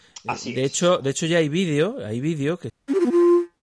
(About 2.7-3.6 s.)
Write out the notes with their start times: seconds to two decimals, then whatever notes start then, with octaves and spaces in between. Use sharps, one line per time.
2.89 C#4
2.94 G4
3.00 F4
3.06 B3
3.12 F4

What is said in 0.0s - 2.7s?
Así de es. hecho de hecho ya hay vídeo hay vídeo que